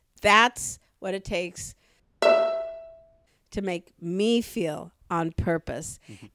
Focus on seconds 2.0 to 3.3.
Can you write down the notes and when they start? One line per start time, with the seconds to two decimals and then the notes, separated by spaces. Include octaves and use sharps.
2.22 E5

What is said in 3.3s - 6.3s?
to make me feel on purpose mm-hmm.